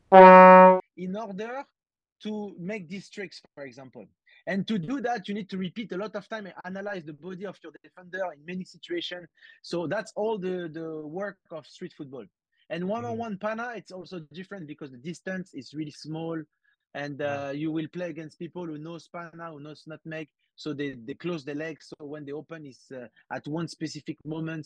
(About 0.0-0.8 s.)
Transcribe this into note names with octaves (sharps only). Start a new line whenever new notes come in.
F#3